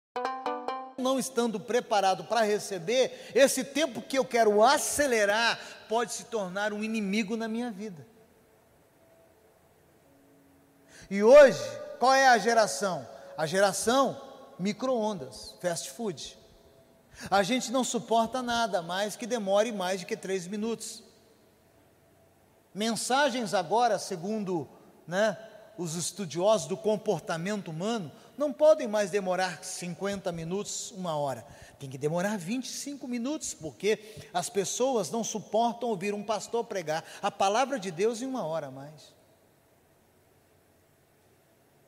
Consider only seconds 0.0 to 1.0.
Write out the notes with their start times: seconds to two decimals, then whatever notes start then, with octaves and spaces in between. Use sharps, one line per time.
0.16 B3
0.25 C4
0.46 B3 D4
0.68 C4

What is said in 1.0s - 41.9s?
não estando preparado para receber, esse tempo que eu quero acelerar pode se tornar um inimigo na minha vida. E hoje, qual é a geração? A geração micro-ondas, fast food. A gente não suporta nada mais que demore mais de que três minutos. Mensagens agora, segundo né, os estudiosos do comportamento humano, não podem mais demorar 50 minutos, uma hora. Tem que demorar 25 minutos, porque as pessoas não suportam ouvir um pastor pregar a palavra de Deus em uma hora a mais.